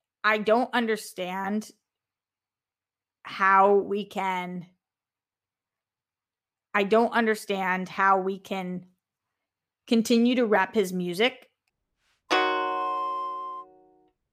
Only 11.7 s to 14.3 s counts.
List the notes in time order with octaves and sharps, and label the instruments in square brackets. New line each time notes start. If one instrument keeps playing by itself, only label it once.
[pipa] D#3 F#3 F#4 [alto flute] C6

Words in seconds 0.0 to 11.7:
I don't understand how we can I don't understand how we can continue to rep his music